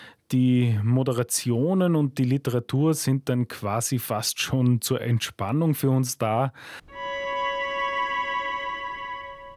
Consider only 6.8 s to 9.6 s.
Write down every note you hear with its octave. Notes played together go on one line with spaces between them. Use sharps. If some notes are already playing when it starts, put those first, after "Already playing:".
C#5 B5